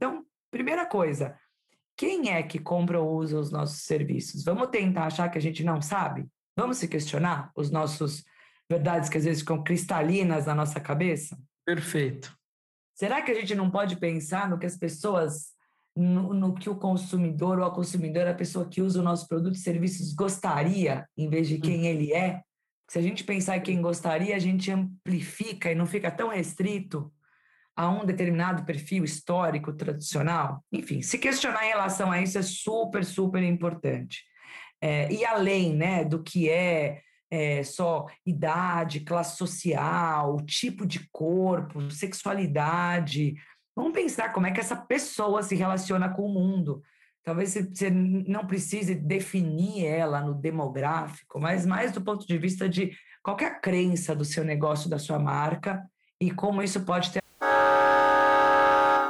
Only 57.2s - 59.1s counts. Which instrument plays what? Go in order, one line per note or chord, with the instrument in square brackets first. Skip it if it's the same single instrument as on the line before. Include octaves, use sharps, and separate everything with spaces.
[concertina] C#4 D#4 G4 A4 C#5 F#5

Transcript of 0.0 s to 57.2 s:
Então, primeira coisa, quem é que compra ou usa os nossos serviços? Vamos tentar achar que a gente não sabe? Vamos se questionar os nossos verdades que às vezes ficam cristalinas na nossa cabeça? Perfeito. Será que a gente não pode pensar no que as pessoas no, no, que o consumidor ou a consumidora, a pessoa que usa o nosso produto e serviços gostaria, em vez de quem ele é. Se a gente pensar em quem gostaria, a gente amplifica e não fica tão restrito a um determinado perfil histórico, tradicional. Enfim, se questionar em relação a isso é super, super importante. É, e além né, do que é, é só idade, classe social, tipo de corpo, sexualidade, Vamos pensar como é que essa pessoa se relaciona com o mundo. Talvez você não precise definir ela no demográfico, mas mais do ponto de vista de qual é a crença do seu negócio, da sua marca e como isso pode ter